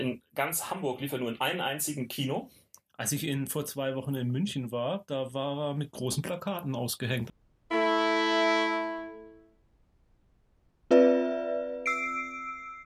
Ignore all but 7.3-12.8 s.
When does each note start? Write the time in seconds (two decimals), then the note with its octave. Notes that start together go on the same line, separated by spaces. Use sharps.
7.71 A3 E4
10.91 C4 F4 B4 D5 E5
11.86 E6 C7 D7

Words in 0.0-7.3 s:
In ganz Hamburg lief er nur in einem einzigen Kino. Als ich in, vor zwei Wochen in München war, da war er mit großen Plakaten ausgehängt